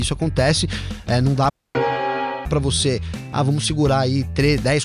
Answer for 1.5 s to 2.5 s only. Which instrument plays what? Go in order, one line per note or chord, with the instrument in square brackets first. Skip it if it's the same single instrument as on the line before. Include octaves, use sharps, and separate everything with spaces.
[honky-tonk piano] C3 A#4 [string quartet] C#4 G#5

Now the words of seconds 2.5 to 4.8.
para você, ah, vamos segurar aí 3, 10